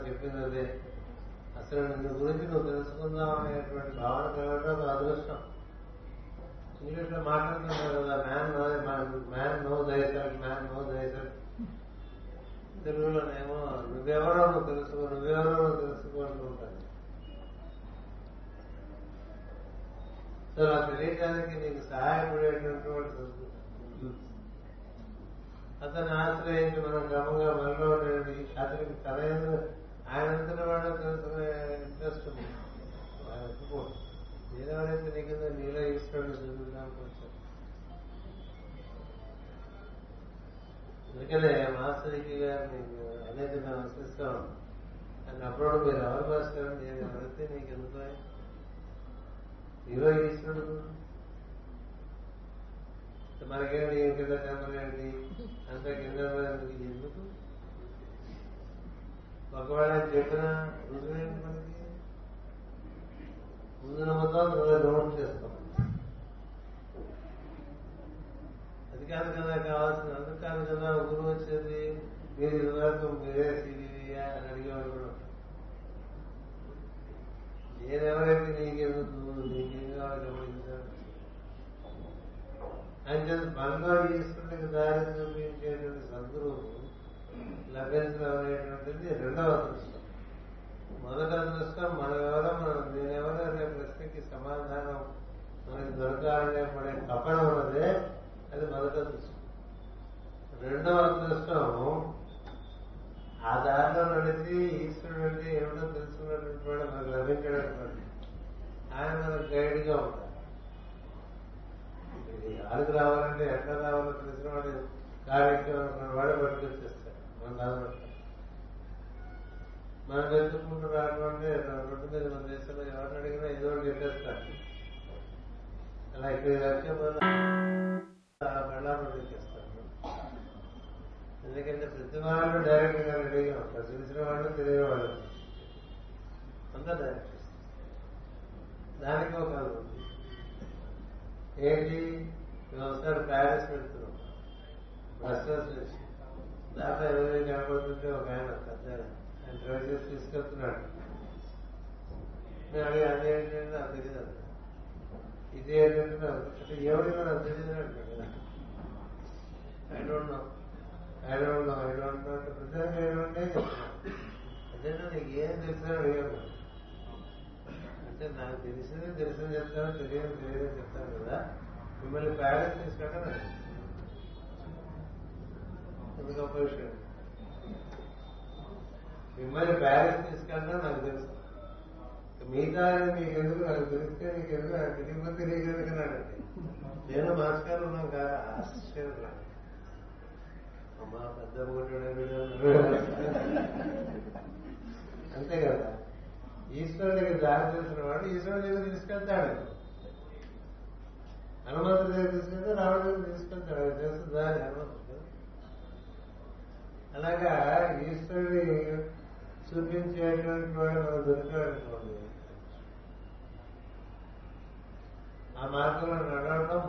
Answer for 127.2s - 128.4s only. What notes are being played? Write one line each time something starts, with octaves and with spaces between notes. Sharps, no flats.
F#3 E4 G4